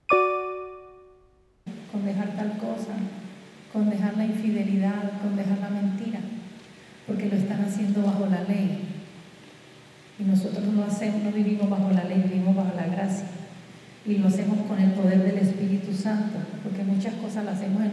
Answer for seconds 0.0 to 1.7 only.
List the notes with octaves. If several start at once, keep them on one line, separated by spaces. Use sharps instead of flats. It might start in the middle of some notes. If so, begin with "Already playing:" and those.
F#4 D5 D6 D#7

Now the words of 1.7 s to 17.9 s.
con dejar tal cosa, con dejar la infidelidad, con dejar la mentira, porque lo están haciendo bajo la ley. Y nosotros no hacemos, no vivimos bajo la ley, vivimos bajo la gracia. Y lo hacemos con el poder del Espíritu Santo, porque muchas cosas las hacemos en